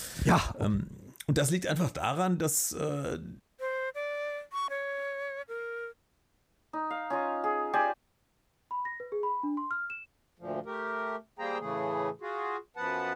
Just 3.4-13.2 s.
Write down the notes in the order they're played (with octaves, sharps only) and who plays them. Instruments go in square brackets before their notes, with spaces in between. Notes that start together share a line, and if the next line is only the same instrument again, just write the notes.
[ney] C5
D5
C#6
C#5
A#4
[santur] D#4
F5
C#4 F4 D#5
G#4
G4 C5 D5 G#5
[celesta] B5
A#6
B4
G#4
B5
D4
C6
F6
E7
[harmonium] D2 A#2 F3
A3 G4 A#4
G3 A#3 G#4 C5 G5 A#5
A2 C#3 E3 A3 G#4
F4 F#4 G#4
F#2 F3 B3 B4 F#5 A5